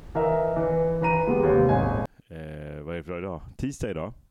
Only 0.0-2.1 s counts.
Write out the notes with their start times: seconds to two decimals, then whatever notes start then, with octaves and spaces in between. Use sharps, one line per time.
0.15 E3 A#4 D#5 E5
0.56 E3 B4
1.01 E3 B4 A#5 D#7
1.27 G#3 B3 G4
1.43 D#2 C3
1.69 D#1 G#1 D#5 G#5